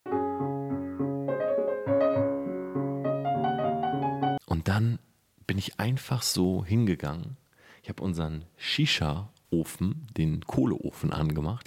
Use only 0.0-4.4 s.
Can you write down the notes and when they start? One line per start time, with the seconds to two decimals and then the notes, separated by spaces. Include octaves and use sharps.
0.06 F#4
0.11 F#2 G#4
0.40 C#3
0.70 F#2
0.99 C#3
1.28 G#3 C5
1.40 D#5
1.48 C#5
1.58 G#3
1.68 C5
1.86 C#2 C#5
2.00 D#5
2.13 C#2 C#5
2.46 F#3
2.75 C#3
3.04 C#3 D#5
3.25 F5
3.34 D#2
3.44 F#5
3.58 D#5
3.63 D#2 F5
3.83 F#5
3.92 C#3
4.02 G#5
4.21 C#3 F#5